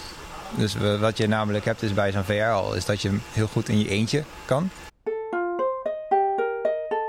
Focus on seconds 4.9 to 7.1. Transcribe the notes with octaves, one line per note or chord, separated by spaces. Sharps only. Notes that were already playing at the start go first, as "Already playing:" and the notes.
A4
F4
C5
D#5
G4
A#4
D#5
A4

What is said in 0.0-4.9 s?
Dus wat je namelijk hebt is bij zo'n VR al, is dat je heel goed in je eentje kan.